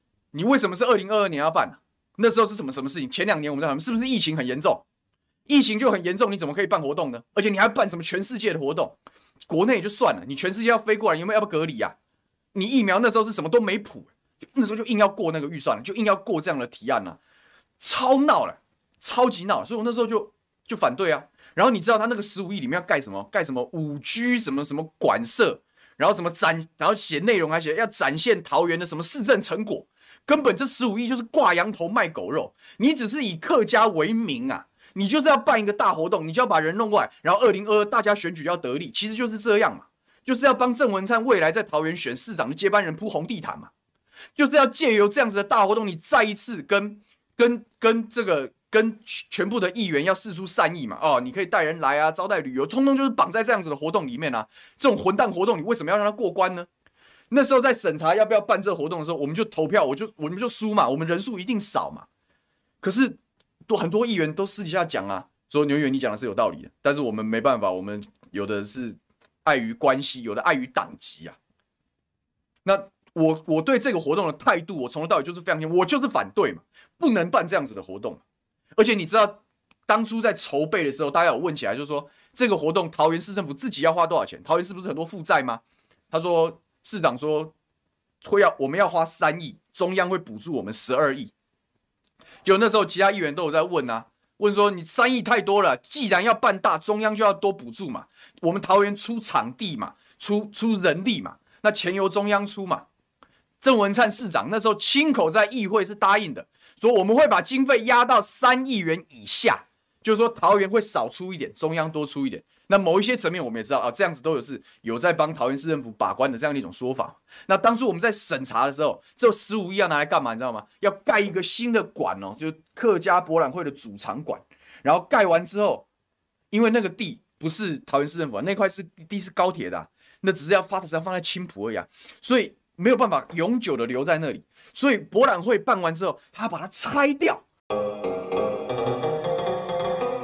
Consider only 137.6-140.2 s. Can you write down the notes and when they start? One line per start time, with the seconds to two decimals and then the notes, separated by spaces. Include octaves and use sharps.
137.71 G#2
138.04 F#2
138.32 F#2
138.37 G#2
138.70 B2
138.78 A#2
138.87 B2
139.03 D#3
139.24 F3
139.39 F3
139.47 F#3
139.69 F3
139.80 F3
139.85 F#3
140.01 B3